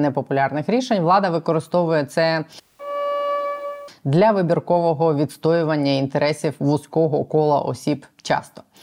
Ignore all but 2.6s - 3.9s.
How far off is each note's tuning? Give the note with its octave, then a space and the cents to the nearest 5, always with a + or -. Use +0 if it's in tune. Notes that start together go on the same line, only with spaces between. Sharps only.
D5 -40